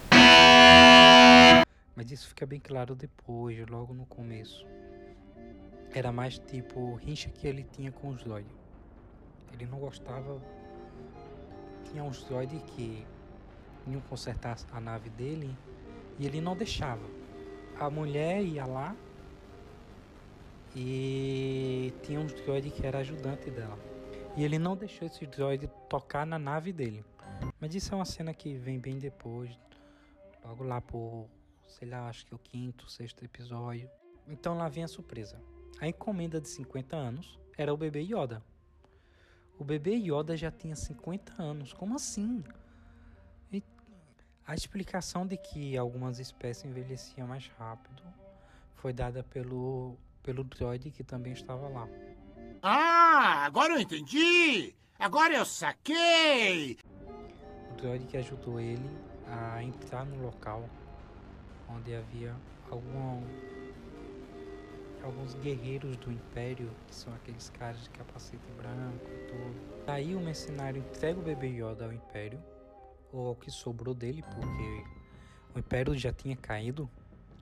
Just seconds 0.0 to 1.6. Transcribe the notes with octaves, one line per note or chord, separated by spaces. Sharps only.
B3 E4